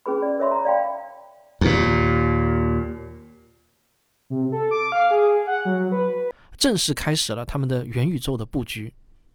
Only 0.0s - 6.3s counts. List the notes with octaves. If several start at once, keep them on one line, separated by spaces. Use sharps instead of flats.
C#4 G#4 B4 B5
D5
A#4 C#5 E5 B5 C6
A#5
D5 F5 G5 B5
D#2 A#2
C3
A4
D6
F5
G#4
F#5
F#3
B4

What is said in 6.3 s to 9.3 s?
正式开始了他们的元宇宙的布局。